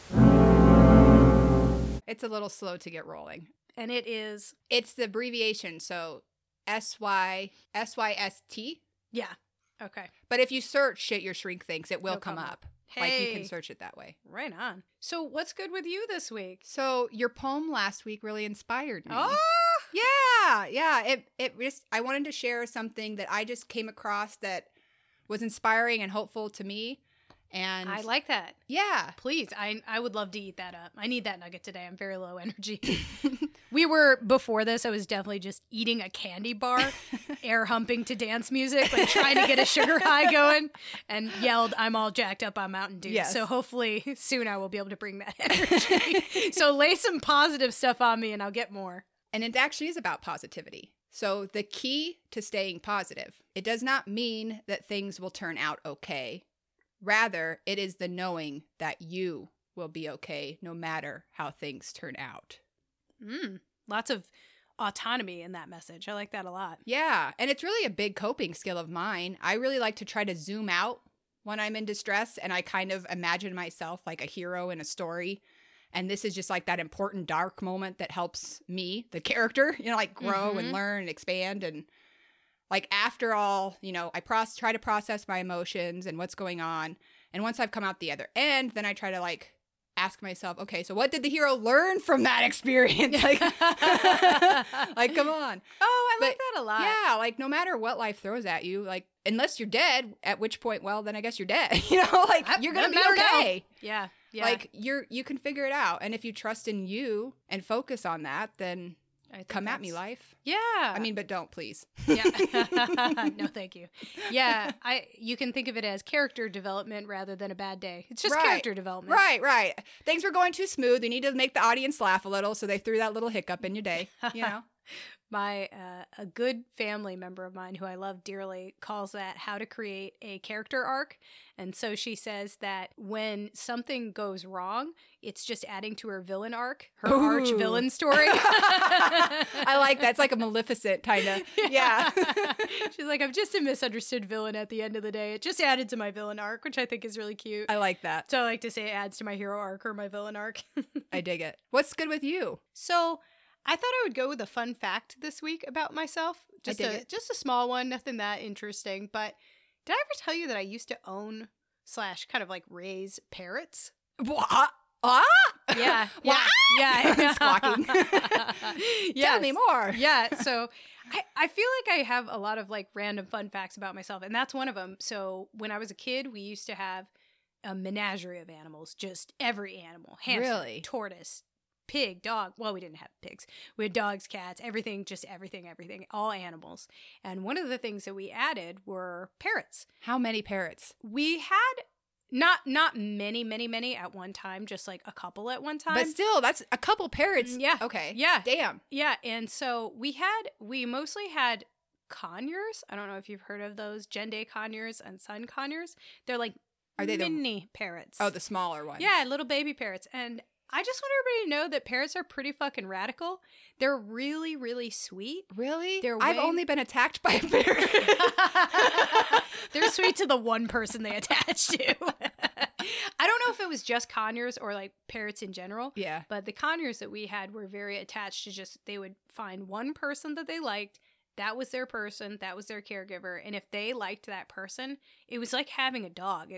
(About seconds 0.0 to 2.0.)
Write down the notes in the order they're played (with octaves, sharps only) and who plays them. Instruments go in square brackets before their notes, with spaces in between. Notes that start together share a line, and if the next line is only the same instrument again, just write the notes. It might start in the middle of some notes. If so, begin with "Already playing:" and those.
[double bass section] B1 C3 D#3 F3 A3 C#4